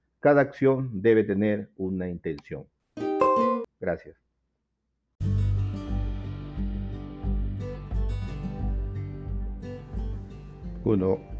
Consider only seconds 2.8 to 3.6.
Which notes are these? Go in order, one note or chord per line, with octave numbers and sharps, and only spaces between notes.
D#4 G4
C5
A#3 B3 B4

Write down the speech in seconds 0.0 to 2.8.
Cada acción debe tener una intención.